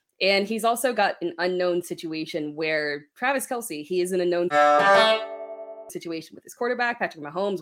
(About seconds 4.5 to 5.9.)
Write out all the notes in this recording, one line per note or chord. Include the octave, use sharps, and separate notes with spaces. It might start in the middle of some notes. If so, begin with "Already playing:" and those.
Already playing: D3
G3
A3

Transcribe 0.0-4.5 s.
And he's also got an unknown situation where Travis Kelce, he is in a known